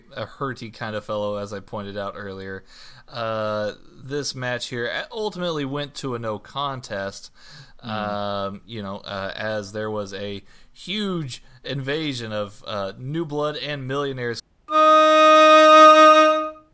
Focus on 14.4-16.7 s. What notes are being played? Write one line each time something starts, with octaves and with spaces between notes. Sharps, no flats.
D#4 D#6